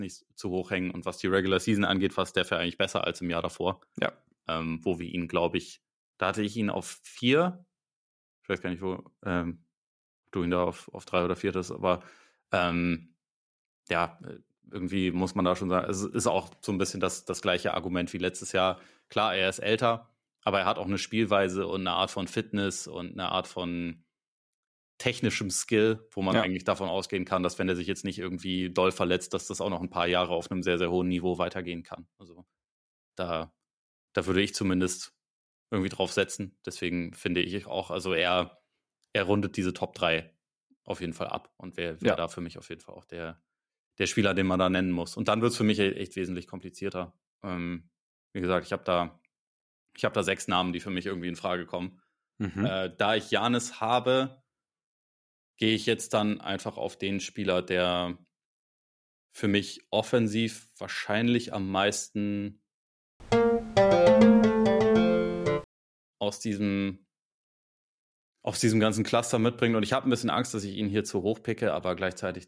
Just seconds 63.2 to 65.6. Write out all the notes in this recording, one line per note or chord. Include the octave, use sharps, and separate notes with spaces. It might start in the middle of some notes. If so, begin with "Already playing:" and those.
A#3
G3
F3
A3
A#3
A3
G3
A3
F3
D3